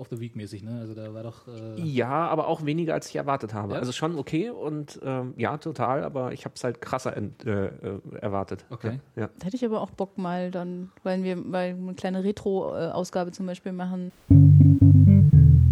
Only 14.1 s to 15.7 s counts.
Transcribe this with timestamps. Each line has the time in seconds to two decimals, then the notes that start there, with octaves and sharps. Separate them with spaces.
14.31 G2 D3 C#4
14.60 C4
14.65 C#4
14.81 G2 D3 C#4
14.94 C4
15.07 G3
15.20 D3
15.33 E2 B2 D3